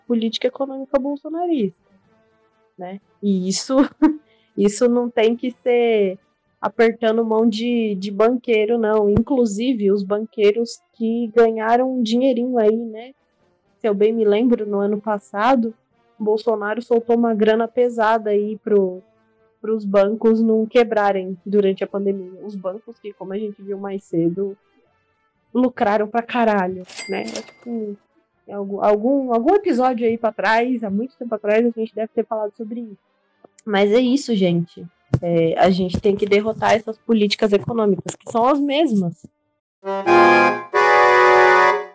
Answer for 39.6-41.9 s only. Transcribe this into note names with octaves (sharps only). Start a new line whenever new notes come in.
G3
B2 F3 G#3 F4 G5 G#5
F#3 F#4 G#4 B4 D5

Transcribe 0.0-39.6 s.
política econômica bolsonarista, né? E isso, isso não tem que ser apertando mão de, de banqueiro, não. Inclusive, os banqueiros que ganharam um dinheirinho aí, né? Se eu bem me lembro, no ano passado, Bolsonaro soltou uma grana pesada aí pro, os bancos não quebrarem durante a pandemia. Os bancos que, como a gente viu mais cedo, lucraram pra caralho, né? Acho que algum, algum, algum episódio aí para trás, há muito tempo atrás, a gente deve ter falado sobre isso. Mas é isso, gente. É, a gente tem que derrotar essas políticas econômicas, que são as mesmas.